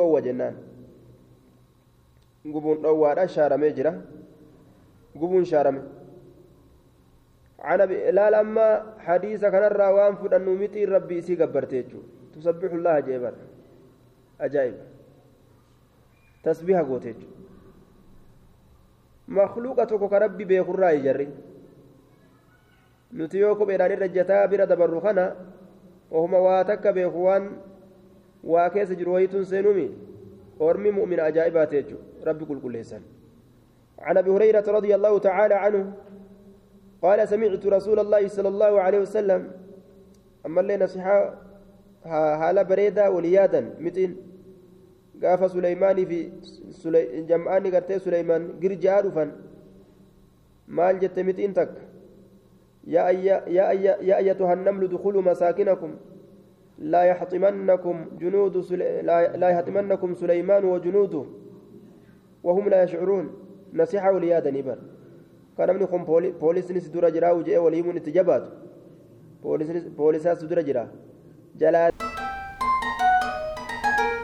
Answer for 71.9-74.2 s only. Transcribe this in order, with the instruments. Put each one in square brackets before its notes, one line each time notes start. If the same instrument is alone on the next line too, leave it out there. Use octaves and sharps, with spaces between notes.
[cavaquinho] E5
G5
C6
A#5
F#5
D#5
B5
A#5
G#5
A#4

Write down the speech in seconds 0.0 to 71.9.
أو جنان جبون أو ولا شارمي جرا جبون شارمي عن لا لما حديث كان الراوان فد النومتي ربي سي قبرتيجو تسبح الله جيبر أجائب تسبيح قوتيجو مخلوقة كربي بيخرى جري nuti yoo kopheedhaan irra jataa bira dabarru kana ohuma waa takka beeku waan waa keessa jiru wayituun seenumi ormi mu'mina ajaa'ibaate jechu rabbi qulqulleessan عن ابي هريره رضي الله تعالى عنه قال سمعت رسول الله صلى الله عليه وسلم اما اللي نصيحه حال بريده وليادا متين قرتي سليمان قرجا رفن مال جت متين تك يا أي يا أي يا أيتها النمل ادخلوا مساكنكم لا يحطمنكم جنود سلي لا, يحطمنكم سليمان وجنوده وهم لا يشعرون نصيحة وليادا نبر كان من يكون بوليس نسدور جرا وجاء وليمون اتجابات بوليس بوليسات سدور جرا جلا